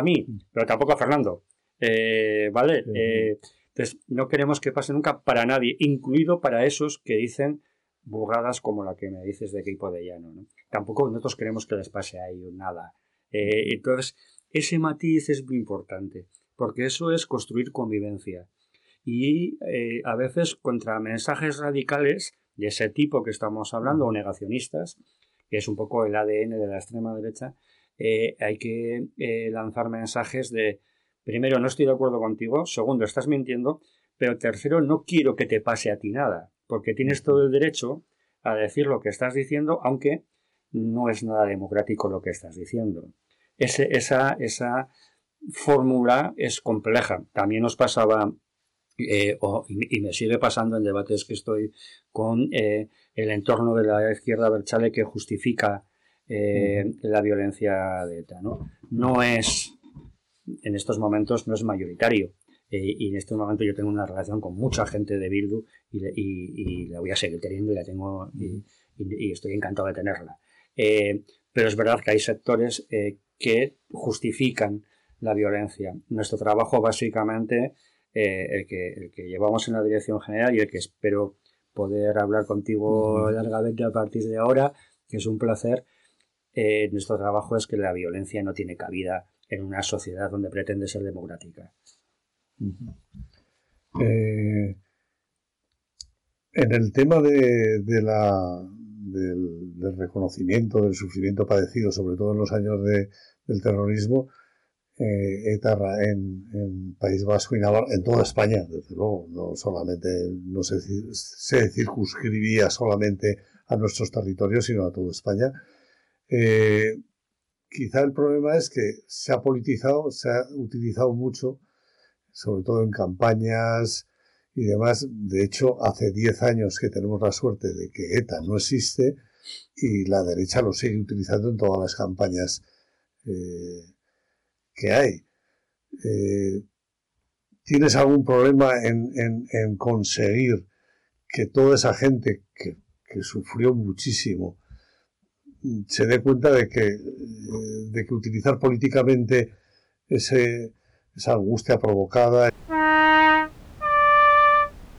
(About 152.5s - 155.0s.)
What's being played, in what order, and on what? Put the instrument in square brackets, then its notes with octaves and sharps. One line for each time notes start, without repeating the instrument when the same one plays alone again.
[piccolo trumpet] D#4
D5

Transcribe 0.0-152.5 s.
mí, pero tampoco a Fernando. Eh, ¿Vale? entonces, no queremos que pase nunca para nadie, incluido para esos que dicen burradas como la que me dices de equipo de llano. ¿no? Tampoco nosotros queremos que les pase a ellos nada. Eh, entonces, ese matiz es muy importante, porque eso es construir convivencia. Y eh, a veces contra mensajes radicales de ese tipo que estamos hablando, o negacionistas, que es un poco el ADN de la extrema derecha, eh, hay que lanzar mensajes de, primero, no estoy de acuerdo contigo, segundo, estás mintiendo, pero tercero, no quiero que te pase a ti nada porque tienes todo el derecho a decir lo que estás diciendo, aunque no es nada democrático lo que estás diciendo. esa, esa fórmula es compleja. También nos pasaba, eh, y, me sigue pasando en debates que estoy con eh, el entorno de la izquierda berchale que justifica eh, la violencia de ETA. ¿no? no es, en estos momentos, no es mayoritario. Y en este momento yo tengo una relación con mucha gente de Bildu y, la voy a seguir teniendo y la tengo y, estoy encantado de tenerla. Pero es verdad que hay sectores que justifican la violencia. Nuestro trabajo básicamente, el que, el, que, llevamos en la dirección general y el que espero poder hablar contigo largamente a partir de ahora, que es un placer, nuestro trabajo es que la violencia no tiene cabida en una sociedad donde pretende ser democrática. Eh, en el tema de, la, del, reconocimiento del sufrimiento padecido, sobre todo en los años del terrorismo, eh, ETA en, País Vasco y Navarra, en toda España, desde luego, no solamente, no se, se circunscribía solamente a nuestros territorios, sino a toda España. Eh, quizá el problema es que se ha politizado, se ha utilizado mucho sobre todo en campañas y demás. De hecho, hace 10 años que tenemos la suerte de que ETA no existe y la derecha lo sigue utilizando en todas las campañas eh, que hay. Eh, ¿Tienes algún problema en, conseguir que toda esa gente que, sufrió muchísimo se dé cuenta de que, de que utilizar políticamente ese, esa angustia provocada,